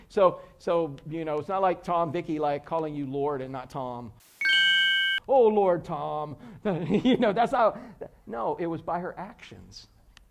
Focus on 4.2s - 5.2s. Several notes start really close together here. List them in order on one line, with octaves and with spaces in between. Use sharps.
C#7 G6 G7 F#7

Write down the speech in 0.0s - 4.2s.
So, so you know, it's not like Tom Vicky like calling you Lord and not Tom.